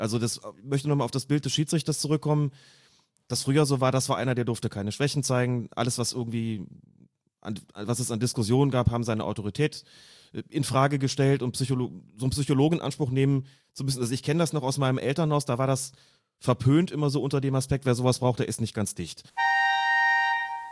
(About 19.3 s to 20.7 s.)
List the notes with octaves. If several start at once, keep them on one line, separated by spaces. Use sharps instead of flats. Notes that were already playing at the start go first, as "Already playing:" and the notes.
G5 A#5